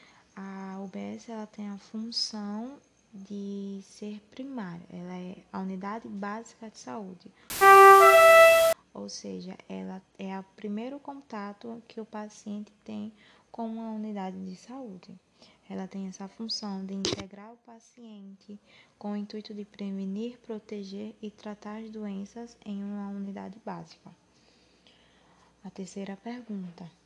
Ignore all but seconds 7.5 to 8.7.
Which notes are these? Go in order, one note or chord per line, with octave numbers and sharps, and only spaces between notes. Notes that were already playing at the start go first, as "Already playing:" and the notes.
G4
E5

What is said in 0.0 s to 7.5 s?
A UBS ela tem a função de ser primária, ela é a unidade básica de saúde,